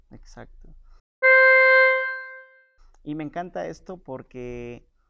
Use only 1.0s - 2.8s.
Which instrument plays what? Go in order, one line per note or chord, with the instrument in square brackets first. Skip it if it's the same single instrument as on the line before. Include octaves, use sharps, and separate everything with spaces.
[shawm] C5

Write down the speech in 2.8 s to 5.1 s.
Y me encanta esto porque